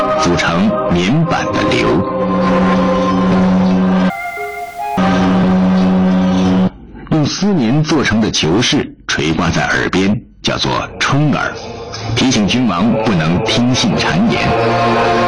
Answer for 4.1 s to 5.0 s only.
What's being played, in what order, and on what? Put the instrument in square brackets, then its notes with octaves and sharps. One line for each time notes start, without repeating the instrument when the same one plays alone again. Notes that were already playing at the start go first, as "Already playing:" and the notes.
Already playing: [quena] F5 [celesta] G5 D6
[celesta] G#4
[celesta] F5 [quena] G#5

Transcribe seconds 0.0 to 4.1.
组成棉板的流。